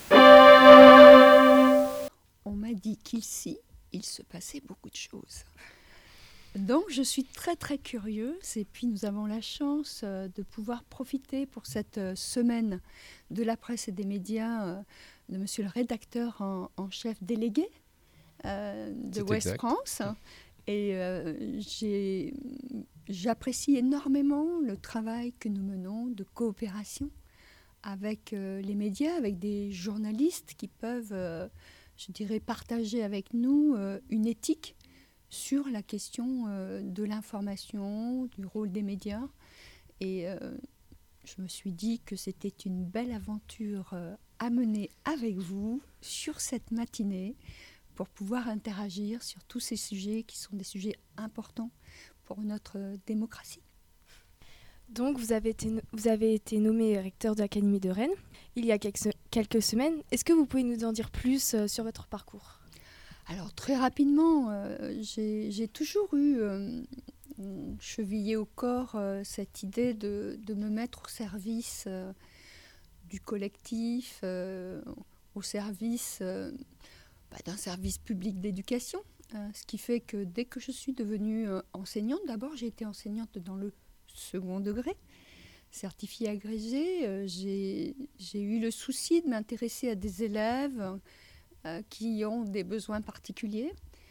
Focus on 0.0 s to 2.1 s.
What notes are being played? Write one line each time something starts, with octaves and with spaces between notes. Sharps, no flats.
C4 D5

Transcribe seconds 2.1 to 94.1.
on m'a dit qu'ici, il se passait beaucoup de choses. Donc je suis très très curieuse et puis nous avons la chance de pouvoir profiter pour cette semaine de la presse et des médias de monsieur le rédacteur en, chef délégué de C'est West exact. France. Et euh, j'ai- j'apprécie énormément le travail que nous menons de coopération avec euh, les médias, avec des journalistes qui peuvent, euh, je dirais, partager avec nous euh, une éthique sur la question euh, de l'information, du rôle des médias. Et euh, je me suis dit que c'était une belle aventure euh, à mener avec vous sur cette matinée pour pouvoir interagir sur tous ces sujets qui sont des sujets importants pour notre démocratie. Donc, vous avez, été, vous avez été nommé recteur de l'Académie de Rennes il y a quelques, quelques semaines. Est-ce que vous pouvez nous en dire plus euh, sur votre parcours? Alors très rapidement, euh, j'ai toujours eu euh, chevillé au corps euh, cette idée de, de me mettre au service du collectif, au service bah, d'un service public d'éducation. Euh, ce qui fait que dès que je suis devenue euh, enseignante, d'abord j'ai été enseignante dans le second degré, certifiée agrégée. euh, j'ai eu le souci de m'intéresser à des élèves qui ont des besoins particuliers.